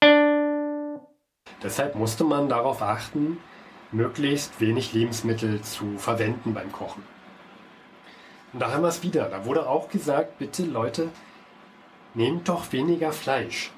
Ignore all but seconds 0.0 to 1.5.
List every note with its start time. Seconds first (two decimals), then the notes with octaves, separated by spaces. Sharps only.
0.02 D4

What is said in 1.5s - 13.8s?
deshalb musste man darauf achten, möglichst wenig Lebensmittel zu verwenden beim Kochen. Und da haben wir es wieder. Da wurde auch gesagt, bitte Leute, nehmt doch weniger Fleisch.